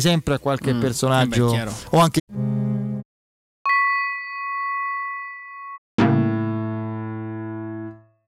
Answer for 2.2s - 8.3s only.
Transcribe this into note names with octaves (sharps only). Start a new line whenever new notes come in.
C3 G#3
C#6 B6
A2 C#3 G3 A#3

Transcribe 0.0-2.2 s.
sempre a qualche Mm, personaggio. eh beh, chiaro. o anche